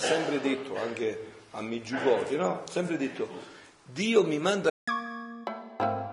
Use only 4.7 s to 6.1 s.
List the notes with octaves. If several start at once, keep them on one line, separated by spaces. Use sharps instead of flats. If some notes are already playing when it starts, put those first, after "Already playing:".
A#3 C#6 D6 G#6
A3
G#2 A3 A#3 C4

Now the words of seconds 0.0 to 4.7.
sempre detto, anche a Meggiugorie, no? Sempre detto, Dio mi manda